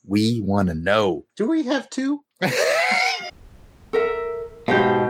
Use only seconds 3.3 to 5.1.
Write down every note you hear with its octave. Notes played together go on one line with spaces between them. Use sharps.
A4 A#4 E5
G#2 B2 G4 C5 F5